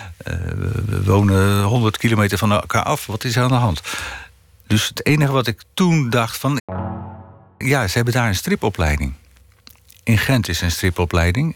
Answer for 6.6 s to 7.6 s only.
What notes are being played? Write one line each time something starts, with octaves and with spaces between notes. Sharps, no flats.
F#2 A2 C#3 F#3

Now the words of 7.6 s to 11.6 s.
ja, ze hebben daar een stripopleiding. In Gent is een stripopleiding.